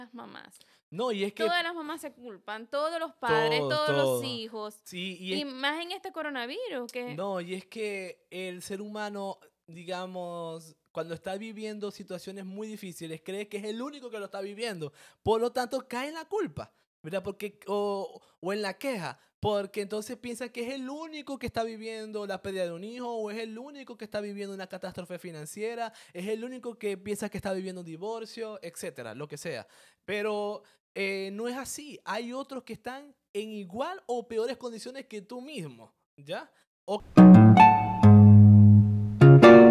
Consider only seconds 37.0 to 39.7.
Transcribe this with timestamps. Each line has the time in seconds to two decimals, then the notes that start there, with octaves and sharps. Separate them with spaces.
37.17 F#3 D#4
37.34 A2
37.57 F#5 A5
38.03 G#2
39.21 C#3 F4
39.42 A#3 F4 F#4 D5